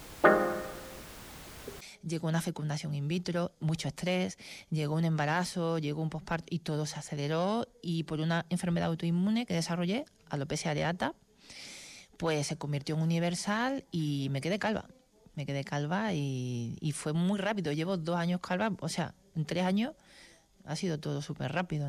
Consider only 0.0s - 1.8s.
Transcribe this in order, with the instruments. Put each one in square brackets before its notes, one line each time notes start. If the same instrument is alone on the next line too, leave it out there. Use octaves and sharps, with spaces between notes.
[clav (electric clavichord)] D#3 F3 G3 G#3 C4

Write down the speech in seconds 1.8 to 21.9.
llegó una fecundación in vitro, mucho estrés, llegó un embarazo, llegó un postparto y todo se aceleró y por una enfermedad autoinmune que desarrollé, alopecia areata, pues se convirtió en universal y me quedé calva. Me quedé calva y, fue muy rápido. Llevo dos años calva, o sea, en tres años ha sido todo súper rápido.